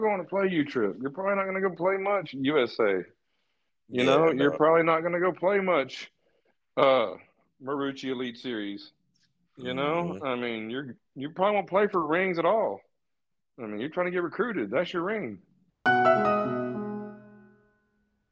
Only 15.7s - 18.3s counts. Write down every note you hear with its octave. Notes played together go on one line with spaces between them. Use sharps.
B2 F#5 F#6
E5 E6
G#3
D#5 D#6
B2
G#3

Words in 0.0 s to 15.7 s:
going to play U trip. You're probably not going to go play much USA. You yeah, know, no. you're probably not going to go play much uh Marucci Elite Series. You know, mm-hmm. I mean, you're you probably won't play for rings at all. I mean, you're trying to get recruited. That's your ring.